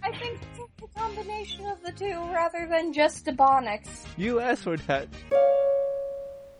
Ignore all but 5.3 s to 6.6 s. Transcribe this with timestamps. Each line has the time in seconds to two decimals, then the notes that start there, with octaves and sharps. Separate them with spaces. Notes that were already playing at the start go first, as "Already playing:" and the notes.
5.31 C#5 D5 F5